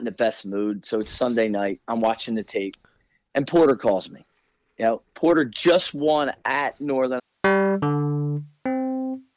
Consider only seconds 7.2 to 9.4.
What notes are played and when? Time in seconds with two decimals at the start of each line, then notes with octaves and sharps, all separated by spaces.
7.44 G3
7.82 D3
8.66 C4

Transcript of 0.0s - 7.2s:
in the best mood. So it's Sunday night. I'm watching the tape, and Porter calls me. You know, Porter just won at Northern